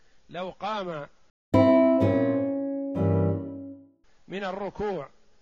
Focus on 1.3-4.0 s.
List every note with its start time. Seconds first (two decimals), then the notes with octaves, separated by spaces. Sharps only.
1.54 C4 E4
2.00 A#2 G#3 C4 C#4
2.95 G2 E3 G3 A#3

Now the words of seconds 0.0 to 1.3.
لو قام